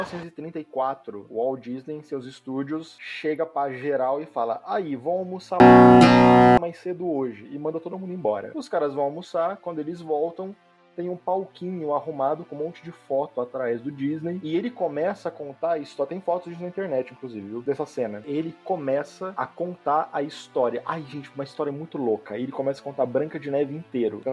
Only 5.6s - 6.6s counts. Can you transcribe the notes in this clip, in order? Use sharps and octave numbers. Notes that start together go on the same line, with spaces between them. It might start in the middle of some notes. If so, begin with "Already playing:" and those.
Already playing: B2 F#3 B3 C#4
B2 F#3 B3